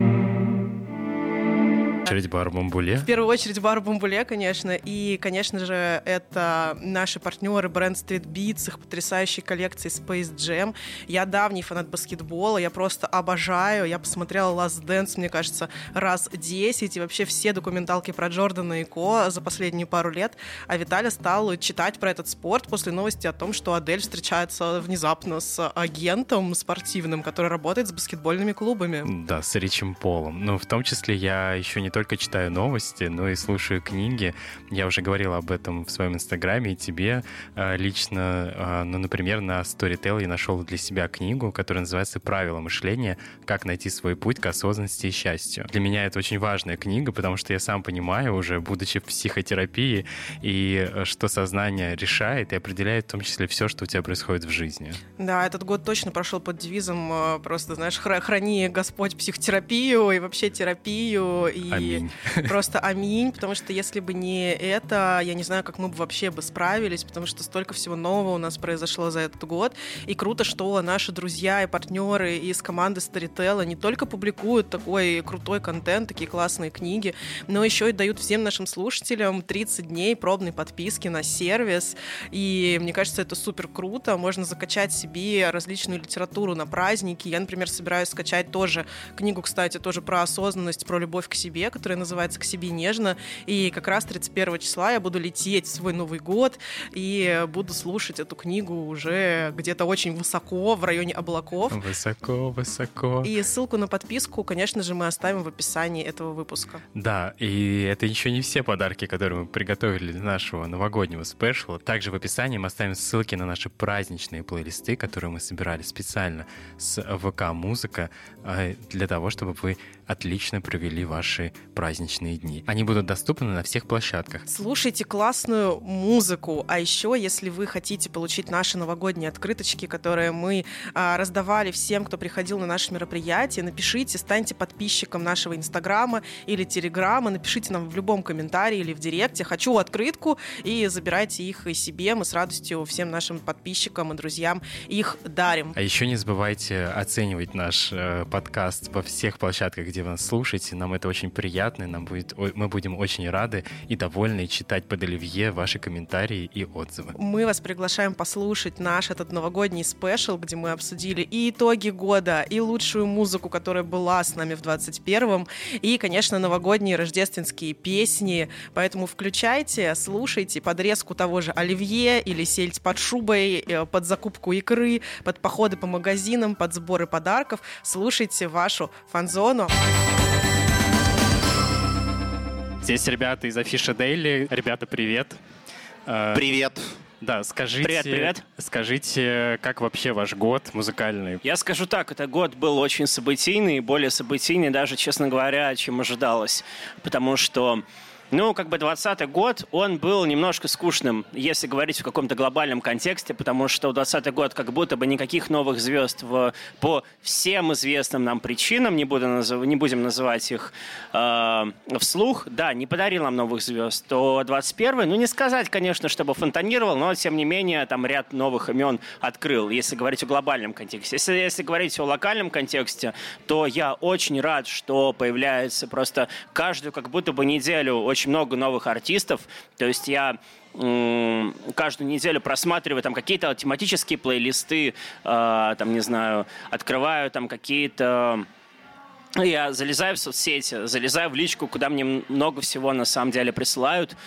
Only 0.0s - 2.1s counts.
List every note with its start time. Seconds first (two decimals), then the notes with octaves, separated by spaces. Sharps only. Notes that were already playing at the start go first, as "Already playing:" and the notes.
Already playing: A#2 G3 A#3
0.84 E3 A3 D4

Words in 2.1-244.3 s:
очередь бар Бамбуле. В первую очередь бар Бамбуле, конечно. И, конечно же, это наши партнеры бренд Street Beats, их потрясающей коллекции Space Jam. Я давний фанат баскетбола, я просто обожаю. Я посмотрела Last Dance, мне кажется, раз 10, и вообще все документалки про Джордана и Ко за последние пару лет. А Виталий стал читать про этот спорт после новости о том, что Адель встречается внезапно с агентом спортивным, который работает с баскетбольными клубами. Да, с Ричем Полом. Ну, в том числе я еще не только читаю новости, но и слушаю книги. Я уже говорил об этом в своем инстаграме и тебе а, лично. А, ну, например, на Storytel я нашел для себя книгу, которая называется «Правила мышления. Как найти свой путь к осознанности и счастью». Для меня это очень важная книга, потому что я сам понимаю, уже будучи в психотерапии, и э, что сознание решает и определяет в том числе все, что у тебя происходит в жизни. Да, этот год точно прошел под девизом э, просто, знаешь, храни Господь психотерапию и вообще терапию. И аминь. Просто аминь, потому что если бы не это, я не знаю, как мы бы вообще бы справились, потому что столько всего нового у нас произошло за этот год. И круто, что наши друзья и партнеры из команды Storytel не только публикуют такой крутой контент, такие классные книги, но еще и дают всем нашим слушателям 30 дней пробной подписки на сервис. И мне кажется, это супер круто. Можно закачать себе различную литературу на праздники. Я, например, собираюсь скачать тоже книгу, кстати, тоже про осознанность, про любовь к себе, которая называется «К себе нежно». И как раз 31 числа я буду лететь в свой Новый год и буду слушать эту книгу уже где-то очень высоко, в районе облаков. Высоко, высоко. И ссылку на подписку, конечно же, мы оставим в описании этого выпуска. Да, и это еще не все подарки, которые мы приготовили для нашего новогоднего спешла. Также в описании мы оставим ссылки на наши праздничные плейлисты, которые мы собирали специально с ВК Музыка э, для того, чтобы вы отлично провели ваши праздничные дни. Они будут доступны на всех площадках. Слушайте классную музыку, а еще, если вы хотите получить наши новогодние открыточки, которые мы а, раздавали всем, кто приходил на наше мероприятие, напишите, станьте подписчиком нашего инстаграма или телеграма, напишите нам в любом комментарии или в директе «хочу открытку» и забирайте их и себе. Мы с радостью всем нашим подписчикам и друзьям их дарим. А еще не забывайте оценивать наш э, подкаст во всех площадках, где вы нас слушаете. Нам это очень приятно, нам будет, мы будем очень рады и довольны читать под оливье ваши комментарии и отзывы. Мы вас приглашаем послушать наш этот новогодний спешл, где мы обсудили и итоги года, и лучшую музыку, которая была с нами в 21-м, и, конечно, новогодние рождественские песни. Поэтому включайте, слушайте подрезку того же оливье или сельдь под шубой, э, под закупку икры, под походы по магазинам, под сборы подарков. Слушайте вашу фанзону. Здесь ребята из Афиша Дейли. Ребята, привет. Э, привет. Да, скажите, привет, привет. скажите, как вообще ваш год музыкальный? Я скажу так, это год был очень событийный, более событийный даже, честно говоря, чем ожидалось, потому что ну, как бы 20 год, он был немножко скучным, если говорить в каком-то глобальном контексте, потому что 20 год как будто бы никаких новых звезд в, по всем известным нам причинам, не, буду назыв, не будем называть их э, вслух, да, не подарил нам новых звезд, то 21 ну, не сказать, конечно, чтобы фонтанировал, но, тем не менее, там ряд новых имен открыл, если говорить о глобальном контексте. Если, если говорить о локальном контексте, то я очень рад, что появляется просто каждую как будто бы неделю очень очень много новых артистов. То есть я каждую неделю просматриваю там какие-то тематические плейлисты, э, там, не знаю, открываю там какие-то я залезаю в соцсети, залезаю в личку, куда мне много всего на самом деле присылают.